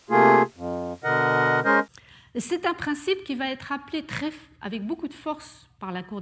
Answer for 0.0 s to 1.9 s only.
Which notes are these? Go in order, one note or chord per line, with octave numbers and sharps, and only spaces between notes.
C3 A3 A#3 F4 G#4
F2
B2 D3 A#4 D#5 F#5
G#3 C#4 A#4 C5 D#5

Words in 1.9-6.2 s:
C'est un principe qui va être rappelé très, avec beaucoup de force par la Cour